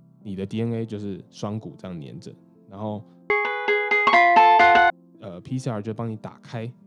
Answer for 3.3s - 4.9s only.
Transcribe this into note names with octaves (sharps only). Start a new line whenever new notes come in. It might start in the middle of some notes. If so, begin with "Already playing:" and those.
Already playing: G#4 C#6
B4
G#4
G#4
C#6
F4 B5
A4 A5
F4 F#5
F#5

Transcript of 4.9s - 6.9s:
呃 PCR 就帮你打开，